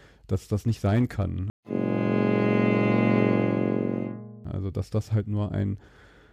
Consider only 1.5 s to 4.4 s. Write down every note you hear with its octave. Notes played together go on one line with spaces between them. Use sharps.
F#1 A#2 G#3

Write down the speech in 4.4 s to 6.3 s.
Also dass das halt nur ein,